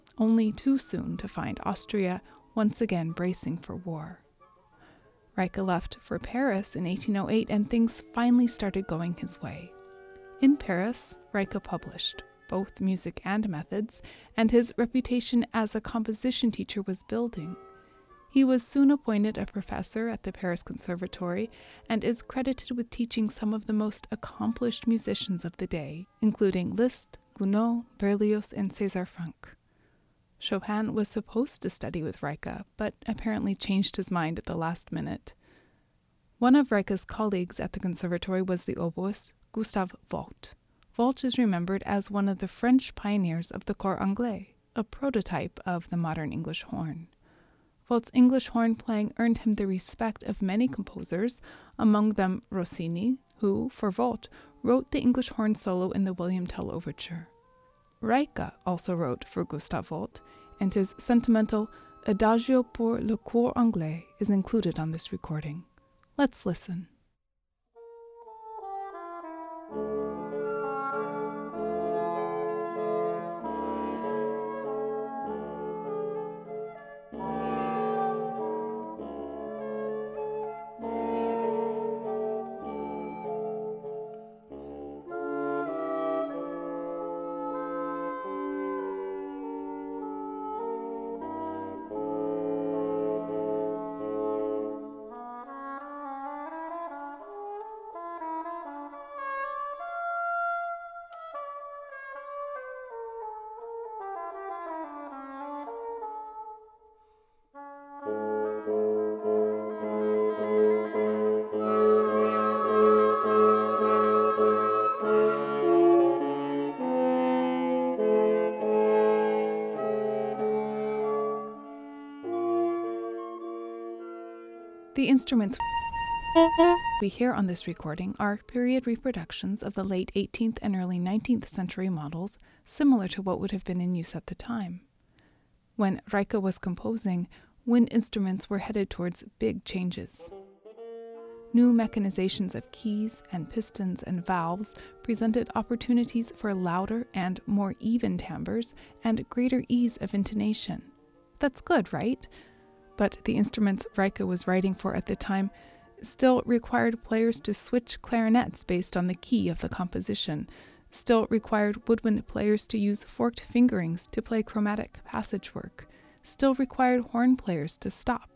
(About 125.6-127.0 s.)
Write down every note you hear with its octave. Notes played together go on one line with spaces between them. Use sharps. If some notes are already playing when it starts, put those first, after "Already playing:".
Already playing: A#5
A#5
E4
E4
F4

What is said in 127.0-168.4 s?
we hear on this recording are period reproductions of the late 18th and early 19th century models, similar to what would have been in use at the time. When Reicha was composing, wind instruments were headed towards big changes. New mechanizations of keys and pistons and valves presented opportunities for louder and more even timbres and greater ease of intonation. That's good, right? But the instruments Reicha was writing for at the time still required players to switch clarinets based on the key of the composition, still required woodwind players to use forked fingerings to play chromatic passage work, still required horn players to stop